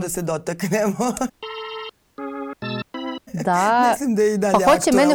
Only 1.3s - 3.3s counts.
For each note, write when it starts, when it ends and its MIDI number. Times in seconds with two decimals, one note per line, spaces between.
1.43 1.89 69
1.43 1.89 82
1.43 1.89 84
2.18 2.53 61
2.18 2.53 68
2.62 2.82 47
2.62 2.82 56
2.62 2.82 81
2.62 2.82 88
2.62 2.82 93
2.94 3.18 60
2.94 3.18 64
2.94 3.18 83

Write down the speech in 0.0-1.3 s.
da se dotaknemo.